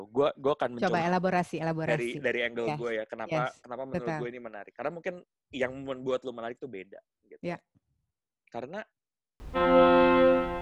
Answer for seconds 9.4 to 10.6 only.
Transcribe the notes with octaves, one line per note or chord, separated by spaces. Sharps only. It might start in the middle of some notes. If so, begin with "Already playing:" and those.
F3 C4